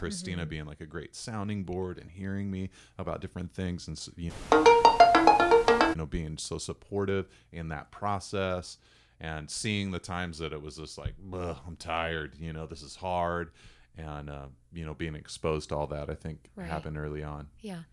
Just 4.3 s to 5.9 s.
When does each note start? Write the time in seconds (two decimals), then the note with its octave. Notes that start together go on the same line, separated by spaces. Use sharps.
4.52 D#3
4.66 A#4
4.85 A#5
5.00 F5
5.15 E4
5.27 G#5
5.40 F4
5.51 A#4
5.68 A#3
5.81 E4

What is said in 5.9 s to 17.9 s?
know, being so supportive in that process and seeing the times that it was just like i'm tired you know this is hard and uh, you know being exposed to all that i think Right. happened early on Yeah.